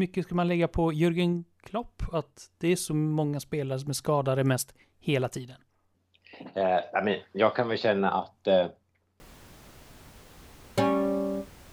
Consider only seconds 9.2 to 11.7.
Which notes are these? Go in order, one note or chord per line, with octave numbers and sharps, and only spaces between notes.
G3 C#4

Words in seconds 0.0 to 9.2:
mycket ska man lägga på Jürgen Klopp? Att det är så många spelare som är skadade mest hela tiden. Eh, jag kan väl känna att eh,